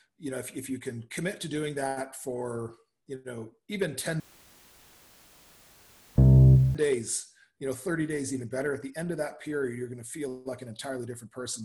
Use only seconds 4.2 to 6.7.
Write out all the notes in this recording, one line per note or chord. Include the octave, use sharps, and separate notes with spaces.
C2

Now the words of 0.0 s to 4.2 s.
you know, if, if you can commit to doing that for, you know, even 10